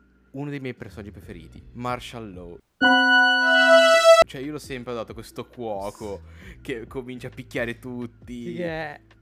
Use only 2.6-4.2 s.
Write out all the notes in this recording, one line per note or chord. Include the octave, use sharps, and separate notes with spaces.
C4 F#5 B5 F#6
E5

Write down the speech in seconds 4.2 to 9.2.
Cioè, io l'ho sempre dato questo cuoco che comincia a picchiare tutti. Sì, che è,